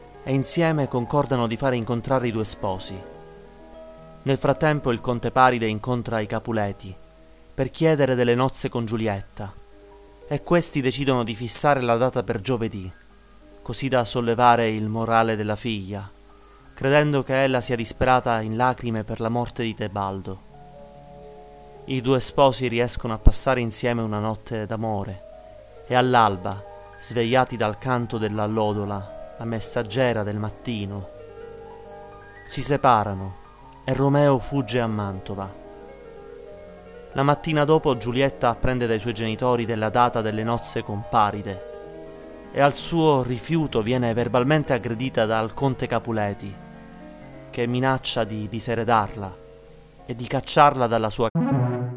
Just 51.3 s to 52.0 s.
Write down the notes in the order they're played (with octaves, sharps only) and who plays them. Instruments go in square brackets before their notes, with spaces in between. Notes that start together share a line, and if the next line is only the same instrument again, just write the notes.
[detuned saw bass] E3
B3
C#4
C#3
B2